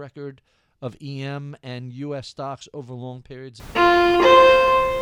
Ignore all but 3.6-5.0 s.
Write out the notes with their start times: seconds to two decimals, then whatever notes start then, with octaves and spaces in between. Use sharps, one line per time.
3.75 F4
4.22 C5